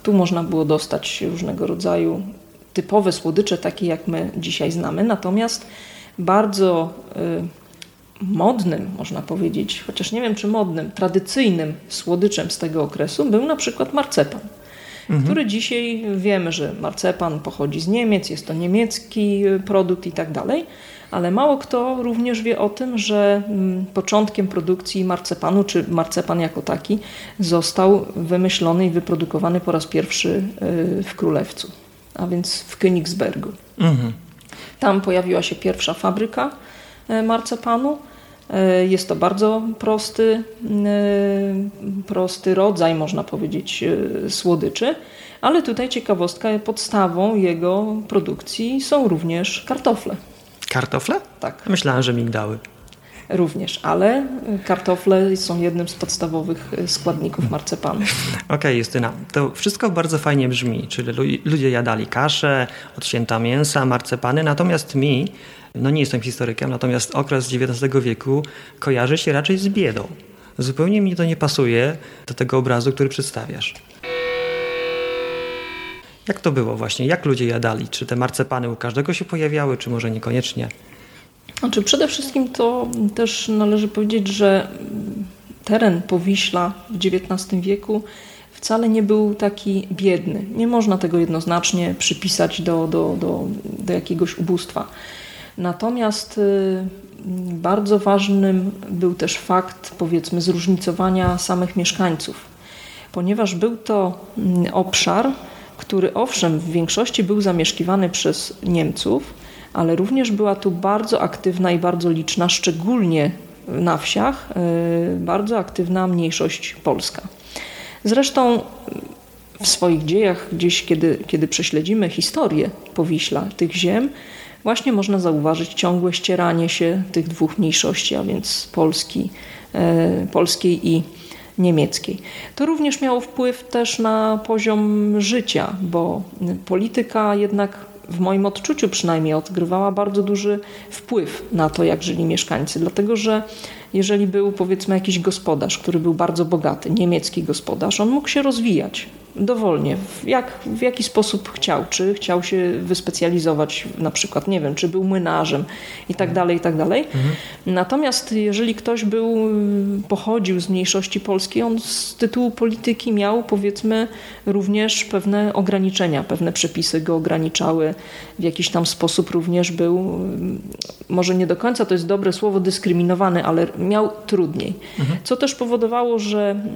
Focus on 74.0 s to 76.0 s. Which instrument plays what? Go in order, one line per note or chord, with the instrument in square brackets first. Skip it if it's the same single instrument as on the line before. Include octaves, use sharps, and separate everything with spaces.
[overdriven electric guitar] E4 F#4 [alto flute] B4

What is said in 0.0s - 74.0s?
Tu można było dostać różnego rodzaju typowe słodycze, takie jak my dzisiaj znamy, natomiast bardzo y, modnym, można powiedzieć, chociaż nie wiem czy modnym, tradycyjnym słodyczem z tego okresu był na przykład marcepan. Mhm. Który dzisiaj wiemy, że marcepan pochodzi z Niemiec, jest to niemiecki produkt i tak dalej, ale mało kto również wie o tym, że mm, początkiem produkcji marcepanu, czy marcepan jako taki, został wymyślony i wyprodukowany po raz pierwszy y, w Królewcu, a więc w Königsbergu. Mhm. Tam pojawiła się pierwsza fabryka y, marcepanu. E, jest to bardzo prosty, e, prosty rodzaj, można powiedzieć, e, słodyczy, ale tutaj ciekawostka, podstawą jego produkcji są również kartofle. Kartofle? Tak. Myślałem, że migdały. Również, ale kartofle są jednym z podstawowych składników marcepanu. Okej, okay, Justyna, to wszystko bardzo fajnie brzmi, czyli ludzie jadali kaszę, od święta mięsa, marcepany, natomiast mi no nie jestem historykiem, natomiast okres XIX wieku kojarzy się raczej z biedą. Zupełnie mi to nie pasuje do tego obrazu, który przedstawiasz.